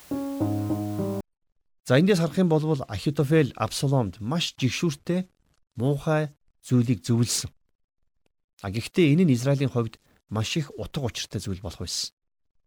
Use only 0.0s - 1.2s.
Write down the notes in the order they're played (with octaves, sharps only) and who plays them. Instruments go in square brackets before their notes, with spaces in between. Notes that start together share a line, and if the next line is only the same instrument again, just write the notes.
[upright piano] C#4
G#2
G#2
G3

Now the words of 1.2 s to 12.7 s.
За эндээс харах юм бол Ахитофел Абсаломд маш жигшүүртэй муухай зүйлийг зөвлөсөн. А гэхдээ энэ нь Израилийн хувьд маш их утга учиртай зүйл болох байсан.